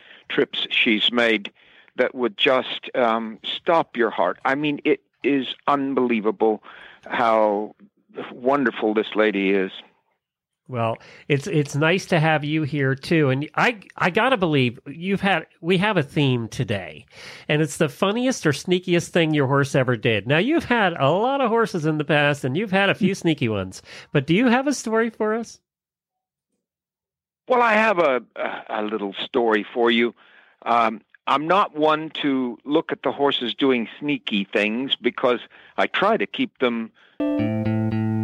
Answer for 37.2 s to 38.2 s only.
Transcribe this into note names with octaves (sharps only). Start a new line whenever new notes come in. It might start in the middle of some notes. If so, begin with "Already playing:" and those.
Already playing: D4 C5 E5
A2
A2
A2